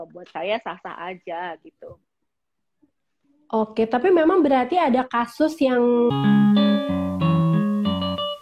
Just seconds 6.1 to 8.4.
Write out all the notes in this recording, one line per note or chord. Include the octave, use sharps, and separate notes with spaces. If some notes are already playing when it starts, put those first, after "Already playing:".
Already playing: C#3 G#4
G#3
C#4 D5
F#2
E3 C#5
G#3
F#2 D5
D5
D5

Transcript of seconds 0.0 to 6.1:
buat saya sah-sah aja gitu. Oke, tapi memang berarti ada kasus yang